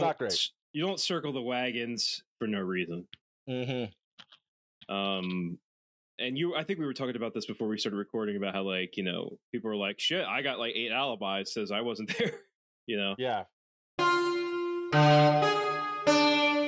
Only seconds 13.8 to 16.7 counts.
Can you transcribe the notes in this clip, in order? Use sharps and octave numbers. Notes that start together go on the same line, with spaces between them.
F4
D3
G#4
D4